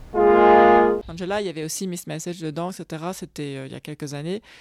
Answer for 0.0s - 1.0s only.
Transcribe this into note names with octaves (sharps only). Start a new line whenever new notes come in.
G#3 A#3 F4 G#4